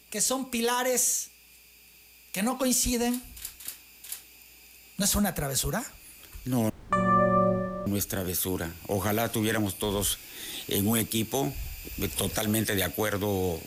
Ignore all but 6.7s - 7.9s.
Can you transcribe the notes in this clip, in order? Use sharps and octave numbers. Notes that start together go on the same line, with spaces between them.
A#2 F#3 D5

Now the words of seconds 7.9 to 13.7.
no es travesura. Ojalá tuviéramos todos en un equipo totalmente de acuerdo